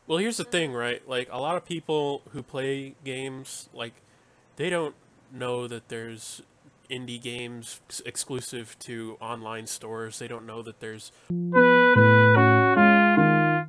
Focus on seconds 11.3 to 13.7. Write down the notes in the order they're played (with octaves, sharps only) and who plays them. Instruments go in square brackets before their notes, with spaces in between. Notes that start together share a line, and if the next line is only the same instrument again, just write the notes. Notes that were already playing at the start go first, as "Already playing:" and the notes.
Already playing: [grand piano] F3
[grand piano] B3 [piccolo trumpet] B4
[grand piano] A2 [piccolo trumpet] B4
[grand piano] C#4 [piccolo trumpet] F#4
[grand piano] G#3 [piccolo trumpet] F4
[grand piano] D#3 [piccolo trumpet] F4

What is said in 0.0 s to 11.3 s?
Well, here's the thing, right? Like a lot of people who play games, like they don't know that there's indie games exclusive to online stores. They don't know that there's